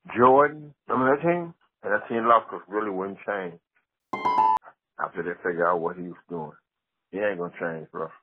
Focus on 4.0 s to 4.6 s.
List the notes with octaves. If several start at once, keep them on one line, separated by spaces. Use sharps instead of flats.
C6
B5
A5